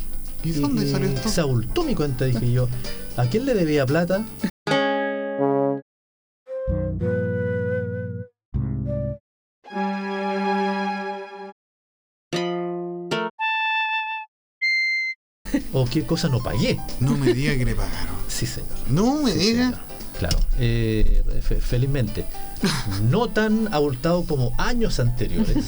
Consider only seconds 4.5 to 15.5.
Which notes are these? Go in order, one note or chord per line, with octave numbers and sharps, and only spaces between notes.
G#3 C#4
C#3
C5
B1 F#2 D#3
G2 A#2 F3 B4
C2 G#2 C3
D5
G3 G#5
F3 D#5 B5
A3 A#4
A5
C7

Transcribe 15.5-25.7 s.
¿O qué cosa no pagué? No me diga que le pagaron. Sí, señor. No me Sí, diga. señor. Claro, eh, fe- felizmente. No tan abultado como años anteriores.